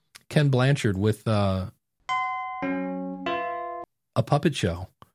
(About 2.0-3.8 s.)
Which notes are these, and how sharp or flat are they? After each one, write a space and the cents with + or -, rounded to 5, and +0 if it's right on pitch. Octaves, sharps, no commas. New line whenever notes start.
F#5 +20 C6 -25
F#3 +0 C#4 -20
F4 -10 B4 +0 E5 +0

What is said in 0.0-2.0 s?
Ken Blanchard with uh,